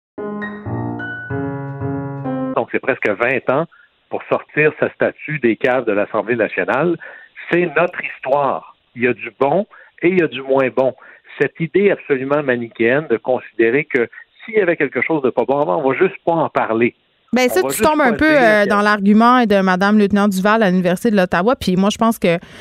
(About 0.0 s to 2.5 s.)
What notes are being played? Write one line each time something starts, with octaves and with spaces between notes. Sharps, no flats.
G#3
A#6
A#1
F#6
C#3
C#3
C4